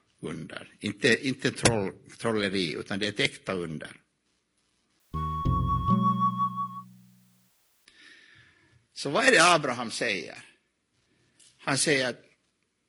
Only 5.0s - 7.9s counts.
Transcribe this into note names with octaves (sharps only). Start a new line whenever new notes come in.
D#2 C#6
B1 F2 C3
B2 F#3 G#3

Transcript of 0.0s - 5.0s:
under, inte, inte troll, trolleri, utan det är ett äkta under.